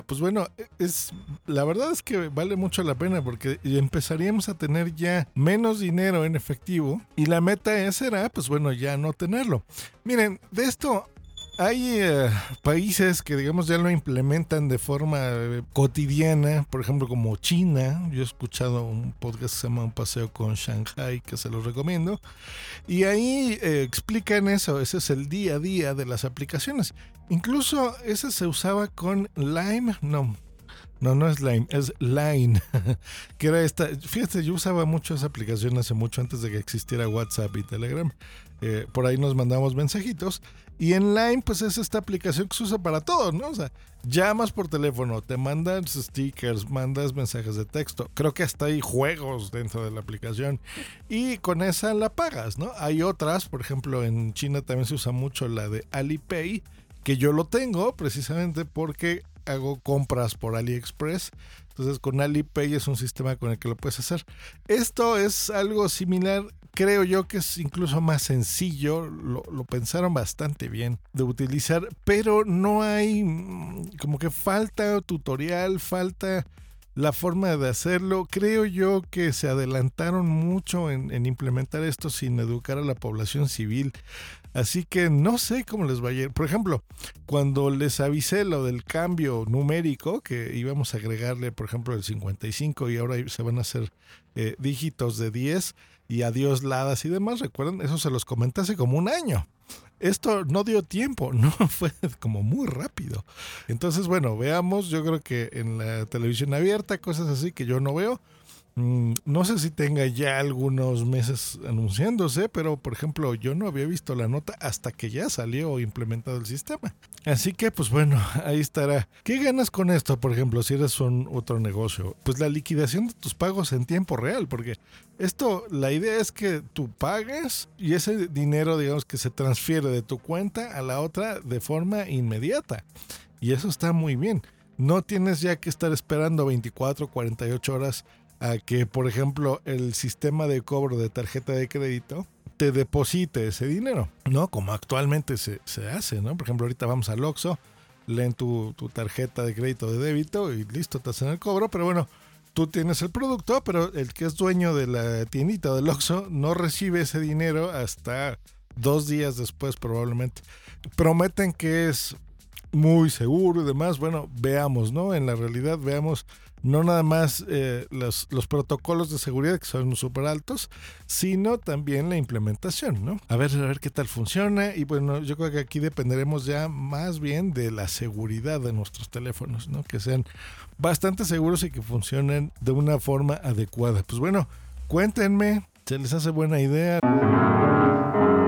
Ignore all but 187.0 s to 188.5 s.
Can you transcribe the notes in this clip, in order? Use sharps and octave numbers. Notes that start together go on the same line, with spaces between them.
B2
C#3
A2
F#2
A2
D3
C#3
G#2
F#2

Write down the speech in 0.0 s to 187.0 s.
pues bueno, es la verdad es que vale mucho la pena porque empezaríamos a tener ya menos dinero en efectivo y la meta será, pues bueno, ya no tenerlo. Miren, de esto hay eh, países que, digamos, ya lo implementan de forma eh, cotidiana, por ejemplo, como China. Yo he escuchado un podcast que se llama Un paseo con Shanghai, que se los recomiendo. Y ahí eh, explican eso, ese es el día a día de las aplicaciones. Incluso ese se usaba con Lime, no, no, no es Line, es Line. que era esta. Fíjate, yo usaba mucho esa aplicación hace mucho antes de que existiera WhatsApp y Telegram. Eh, por ahí nos mandamos mensajitos. Y en Line, pues es esta aplicación que se usa para todo, ¿no? O sea, llamas por teléfono, te mandas stickers, mandas mensajes de texto. Creo que hasta hay juegos dentro de la aplicación. Y con esa la pagas, ¿no? Hay otras, por ejemplo, en China también se usa mucho la de Alipay, que yo lo tengo precisamente porque hago compras por AliExpress. Entonces con Alipay es un sistema con el que lo puedes hacer. Esto es algo similar, creo yo que es incluso más sencillo, lo, pensaron bastante bien de utilizar, pero no hay mm, como que falta tutorial, falta la forma de hacerlo. Creo yo que se adelantaron mucho en, implementar esto sin educar a la población civil. Así que no sé cómo les va a ir. Por ejemplo, cuando les avisé lo del cambio numérico, que íbamos a agregarle, por ejemplo, el 55 y ahora se van a hacer eh, dígitos de 10 y adiós ladas y demás, recuerden, eso se los comenté hace como un año. Esto no dio tiempo, no fue como muy rápido. Entonces, bueno, veamos, yo creo que en la televisión abierta, cosas así que yo no veo, no sé si tenga ya algunos meses anunciándose, pero por ejemplo yo no había visto la nota hasta que ya salió implementado el sistema. Así que pues bueno, ahí estará. ¿Qué ganas con esto, por ejemplo, si eres un otro negocio? Pues la liquidación de tus pagos en tiempo real, porque esto, la idea es que tú pagues y ese dinero, digamos, que se transfiere de tu cuenta a la otra de forma inmediata. Y eso está muy bien. No tienes ya que estar esperando 24, 48 horas a que, por ejemplo, el sistema de cobro de tarjeta de crédito te deposite ese dinero, ¿no? Como actualmente se, hace, ¿no? Por ejemplo, ahorita vamos al Oxxo, leen tu, tarjeta de crédito de débito y listo, te hacen el cobro, pero bueno, tú tienes el producto, pero el que es dueño de la tiendita del Oxxo no recibe ese dinero hasta dos días después probablemente. Prometen que es muy seguro y demás. Bueno, veamos, ¿no? En la realidad, veamos no nada más eh, los, los, protocolos de seguridad que son súper altos, sino también la implementación, ¿no? A ver, a ver qué tal funciona. Y bueno, yo creo que aquí dependeremos ya más bien de la seguridad de nuestros teléfonos, ¿no? Que sean bastante seguros y que funcionen de una forma adecuada. Pues bueno, cuéntenme ¿Se les hace buena idea?